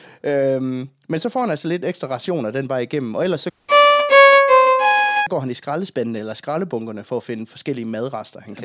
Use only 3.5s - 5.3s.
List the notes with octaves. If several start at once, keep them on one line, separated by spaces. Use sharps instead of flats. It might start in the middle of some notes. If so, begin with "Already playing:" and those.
D5
C#5
C5
G#5